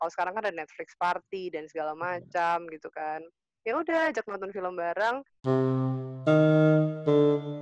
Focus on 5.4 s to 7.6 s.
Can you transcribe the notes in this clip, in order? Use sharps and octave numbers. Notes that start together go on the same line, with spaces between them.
C3
D#3
D3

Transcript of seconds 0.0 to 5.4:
Kalau sekarang kan ada Netflix party dan segala macam gitu kan. Ya udah ajak nonton film bareng